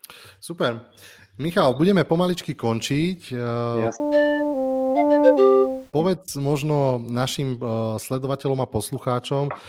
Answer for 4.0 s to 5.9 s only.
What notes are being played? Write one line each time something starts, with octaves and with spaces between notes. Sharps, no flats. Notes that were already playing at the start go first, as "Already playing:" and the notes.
Already playing: D4
D5
C4
D4 F5
D5
C5
C4 G4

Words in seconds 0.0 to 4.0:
Super. Michal, budeme pomaličky končiť. Eh, Jasne.